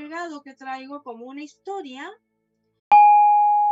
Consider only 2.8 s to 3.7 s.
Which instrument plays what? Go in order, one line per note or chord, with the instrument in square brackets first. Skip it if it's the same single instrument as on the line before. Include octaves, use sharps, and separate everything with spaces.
[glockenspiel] G#5